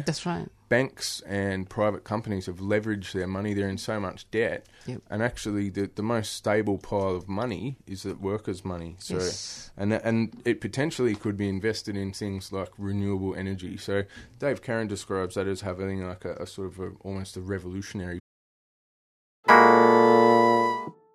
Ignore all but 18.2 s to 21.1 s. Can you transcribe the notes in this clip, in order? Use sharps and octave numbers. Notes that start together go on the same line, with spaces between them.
A#2 G#3 A#3 F#4 A4 B5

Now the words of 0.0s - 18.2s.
That's right. Banks and private companies have leveraged their money. They're in so much debt, Yep. and actually, the the most stable pile of money is the workers' money. So, Yes. and and it potentially could be invested in things like renewable energy. So, Dave Kerin describes that as having like a, a sort of a, almost a revolutionary